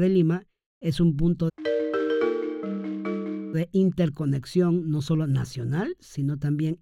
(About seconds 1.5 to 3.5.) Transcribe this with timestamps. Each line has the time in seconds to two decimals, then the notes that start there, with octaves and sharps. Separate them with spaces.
1.58 D#4
1.65 A#4 D5
1.80 D#4
1.94 G4 A#4
2.00 D#4
2.10 A#4
2.21 A#3 F4 A4
2.43 D#4
2.63 G3
2.84 D#4
3.05 G3 F4 A4
3.26 D#4